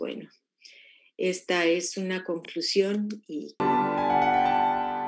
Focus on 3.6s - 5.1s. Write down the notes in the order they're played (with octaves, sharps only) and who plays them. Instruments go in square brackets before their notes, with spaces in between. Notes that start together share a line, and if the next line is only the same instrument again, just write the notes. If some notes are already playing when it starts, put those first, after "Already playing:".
Already playing: [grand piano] D3 G3 B3 D4 F4 A5
G#5
F#5
F#5
G5
A5